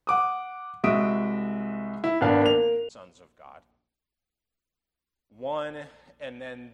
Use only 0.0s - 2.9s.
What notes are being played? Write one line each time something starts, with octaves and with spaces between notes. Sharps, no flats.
F#5 D6 D#6
C2 G#3 F#4 E5 D#6 D7
E4
G#1 A#3 B3 D4 F5 A5
A#3 F7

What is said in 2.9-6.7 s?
sons of God. One, and then